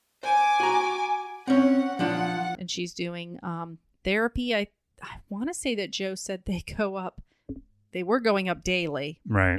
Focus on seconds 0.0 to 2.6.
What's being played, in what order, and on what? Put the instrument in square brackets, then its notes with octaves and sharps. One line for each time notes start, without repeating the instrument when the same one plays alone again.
[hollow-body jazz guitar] C5 [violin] G#5 D6
[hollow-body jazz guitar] F#4 A#5
[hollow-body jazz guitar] C4 C#4 [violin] F#5
[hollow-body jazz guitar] F3 D4 F4 [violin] F#5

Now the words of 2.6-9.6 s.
and she's doing um, therapy. I I want to say that Joe said they go up. They were going up daily, Right.